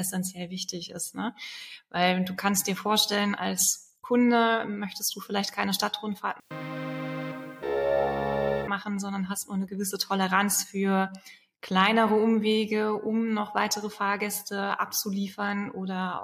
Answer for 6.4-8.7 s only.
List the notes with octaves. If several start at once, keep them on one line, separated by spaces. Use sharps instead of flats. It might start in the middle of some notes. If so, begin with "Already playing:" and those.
D#3 C4
C#2 A4 A#4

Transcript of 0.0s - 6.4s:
essentiell wichtig ist. Ne? Weil du kannst dir vorstellen, als Kunde möchtest du vielleicht keine Stadtrundfahrt